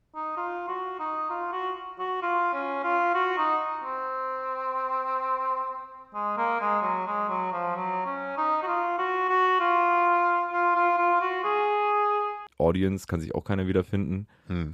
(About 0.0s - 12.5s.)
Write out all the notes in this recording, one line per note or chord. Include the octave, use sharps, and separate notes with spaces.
D#4
F4
F#4
D#4
F4
F#4
F#4
F4
C#4
F4
F#4
D#4
C4
G#3
A#3
G#3
F#3
G#3
F#3
F3
F#3
C#4
D#4
F#4
F4
F#4
F#4
F4
F4
F4
F4
F#4
G#4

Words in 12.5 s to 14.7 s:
Audience kann sich auch keiner wiederfinden. Hm.